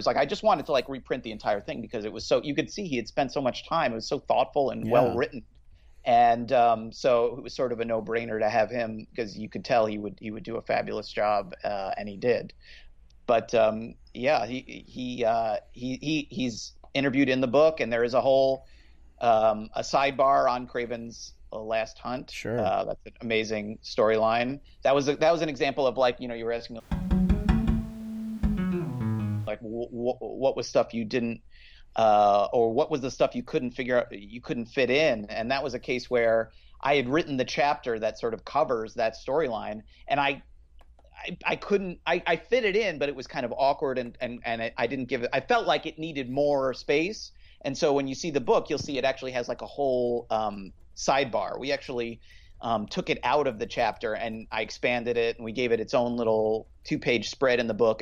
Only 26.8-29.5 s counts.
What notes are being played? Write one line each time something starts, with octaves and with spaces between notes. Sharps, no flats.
F#3
F#3
G#3
A3
A3
G#3
F#3
F3
B2
A2
G#2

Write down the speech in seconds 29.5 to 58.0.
like w- w- what was stuff you didn't uh, or what was the stuff you couldn't figure out you couldn't fit in, and that was a case where I had written the chapter that sort of covers that storyline, and I I, I couldn't I, I fit it in, but it was kind of awkward and and and I, I didn't give it. I felt like it needed more space, and so when you see the book, you'll see it actually has like a whole um, sidebar. We actually um, took it out of the chapter and I expanded it and we gave it its own little two page spread in the book.